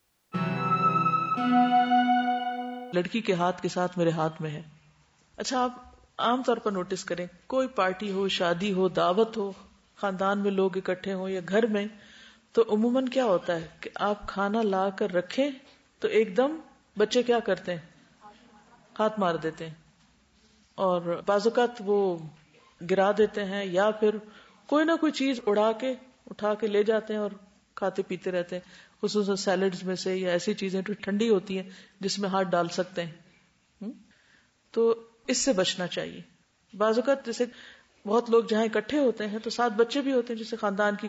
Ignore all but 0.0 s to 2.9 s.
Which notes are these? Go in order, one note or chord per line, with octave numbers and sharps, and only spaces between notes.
C3 E3 F#3 E6
B3 F#5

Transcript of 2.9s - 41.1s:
لڑکی کے ہاتھ کے ساتھ میرے ہاتھ میں ہے۔ اچھا آپ عام طور پر نوٹس کریں، کوئی پارٹی ہو، شادی ہو، دعوت ہو، خاندان میں لوگ اکٹھے ہوں یا گھر میں، تو عموماً کیا ہوتا ہے کہ آپ کھانا لا کر رکھیں تو ایک دم بچے کیا کرتے ہیں؟ ہاتھ مار دیتے ہیں اور بعض اوقات وہ گرا دیتے ہیں یا پھر کوئی نہ کوئی چیز اڑا کے اٹھا کے لے جاتے ہیں اور کھاتے پیتے رہتے ہیں۔ خصوصاً سیلڈ میں سے یا ایسی چیزیں ٹھنڈی ہوتی ہیں جس میں ہاتھ ڈال سکتے ہیں۔ تو اس سے بچنا چاہیے۔ بعض اوقات جیسے بہت لوگ جہاں اکٹھے ہوتے ہیں تو ساتھ بچے بھی ہوتے ہیں، جیسے خاندان کی